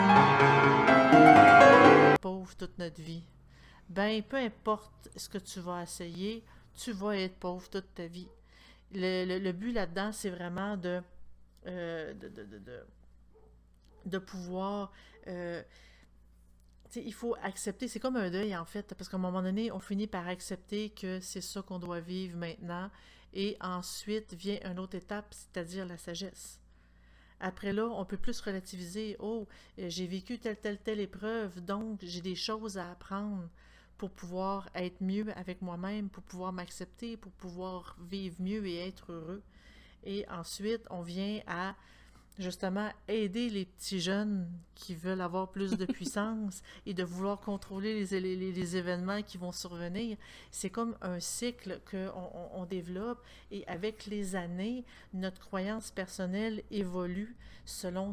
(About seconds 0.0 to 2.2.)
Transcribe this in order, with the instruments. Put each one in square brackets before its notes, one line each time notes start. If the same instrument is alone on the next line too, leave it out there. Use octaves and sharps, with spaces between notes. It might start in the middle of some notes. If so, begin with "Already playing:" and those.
Already playing: [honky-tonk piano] A2 G3 A#3 [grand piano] A#5
[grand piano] G#5
[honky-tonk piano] C#3 [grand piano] A5
[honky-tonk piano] C#3
C#3
[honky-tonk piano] C4 [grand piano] E5
[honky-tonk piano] D#3 [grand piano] F5
[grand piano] F#5
[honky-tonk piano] G#2 [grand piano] F5
[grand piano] F5
[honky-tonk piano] C4 [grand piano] C#5
[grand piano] B4
[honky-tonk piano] D3 [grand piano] G4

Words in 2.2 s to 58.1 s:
pauvre toute notre vie, ben peu importe ce que tu vas essayer, tu vas être pauvre toute ta vie. Le, but là-dedans, c'est vraiment de, euh, pouvoir... Euh, il faut accepter, c'est comme un deuil en fait, parce qu'à un moment donné, on finit par accepter que c'est ça qu'on doit vivre maintenant, et ensuite vient une autre étape, c'est-à-dire la sagesse. Après là, on peut plus relativiser, oh, j'ai vécu telle, telle, telle épreuve, donc j'ai des choses à apprendre pour pouvoir être mieux avec moi-même, pour pouvoir m'accepter, pour pouvoir vivre mieux et être heureux. Et ensuite, on vient à justement aider les petits jeunes qui veulent avoir plus de puissance et de vouloir contrôler les, les, événements qui vont survenir. C'est comme un cycle qu'on on, développe et avec les années, notre croyance personnelle évolue selon